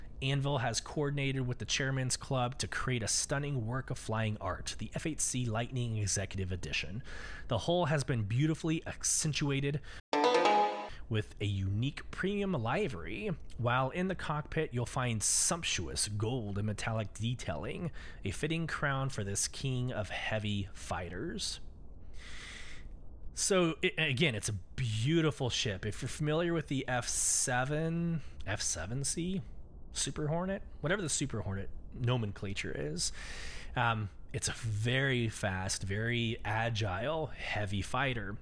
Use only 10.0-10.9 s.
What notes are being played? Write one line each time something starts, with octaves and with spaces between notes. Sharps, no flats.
D3
B3
F3
G#3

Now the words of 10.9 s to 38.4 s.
with a unique premium livery, while in the cockpit you'll find sumptuous gold and metallic detailing, a fitting crown for this king of heavy fighters. So it, again, it's a beautiful ship. If you're familiar with the F7, F7C, Super Hornet, whatever the Super Hornet nomenclature is. Um, it's a very fast, very agile, heavy fighter.